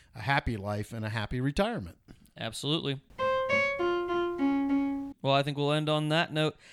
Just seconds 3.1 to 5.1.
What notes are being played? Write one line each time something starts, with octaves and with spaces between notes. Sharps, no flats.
C5
C#5
F4
F4
C#4
C#4